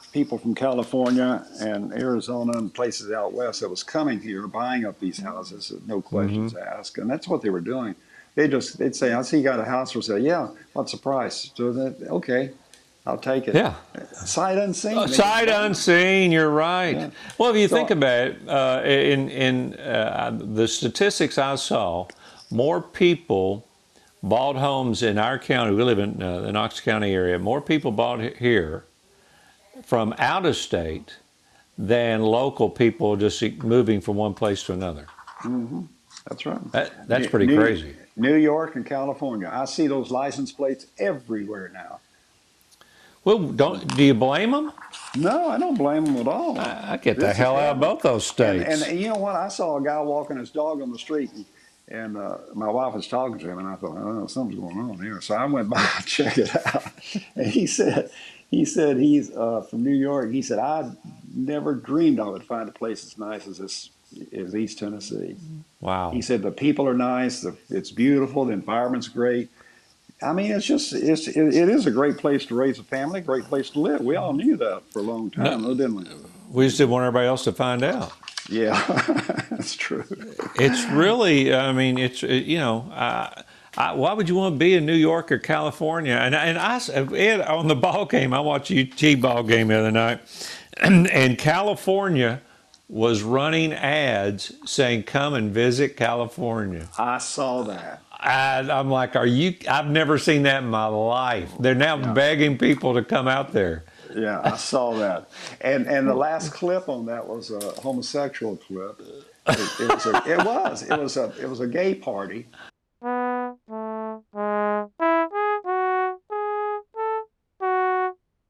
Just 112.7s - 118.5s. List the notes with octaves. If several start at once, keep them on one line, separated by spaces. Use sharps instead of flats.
B3
A3
G#3
E4
G#4
F#4
G#4
A4
F#4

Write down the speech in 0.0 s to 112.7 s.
people from California and Arizona and places out west that was coming here buying up these houses, no questions Mm-hmm. asked, and that's what they were doing. They just they'd say, "I see you got a house for sale." Yeah, what's the price? So that okay, I'll take it. Yeah. sight unseen. They- Sight unseen, you're right. Yeah. Well, if you So- think about it, uh, in in uh, the statistics I saw, more people bought homes in our county. We live in uh, the Knox County area. More people bought here from out of state than local people just moving from one place to another. That's right. That, that's pretty New- crazy. New York and California. I see those license plates everywhere now. Well, don't do you blame them? No, I don't blame them at all. I, I get the This is hell out of both those states. And, and you know what? I saw a guy walking his dog on the street, and, and uh, my wife was talking to him, and I thought, oh, something's going on here. So I went by to check it out, and he said, he said he's uh, from New York. He said I never dreamed I would find a place as nice as this as East Tennessee. wow. He said the people are nice, the, it's beautiful, the environment's great. I mean, it's just it's it, it is a great place to raise a family, great place to live. We all knew that for a long time, though, didn't we? We just didn't want everybody else to find out. Yeah, that's true. It's really, I mean, it's it, you know, uh, I, why would you want to be in New York or California? And and I Ed, on the ball game, I watched a UT ball game the other night, and California was running ads saying, "Come and visit California." I saw that. And I'm like, "Are you?" I've never seen that in my life. They're now begging people to come out there. Yeah, I saw that. And and the last clip on that was a homosexual clip. It, it was a, it was it was a it was a gay party.